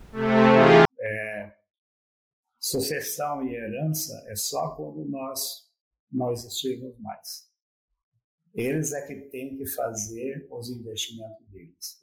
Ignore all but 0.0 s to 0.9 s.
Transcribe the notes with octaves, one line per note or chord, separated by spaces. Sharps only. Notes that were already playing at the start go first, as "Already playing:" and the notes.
C3 A3
E3 D#4 F4 G4 G#4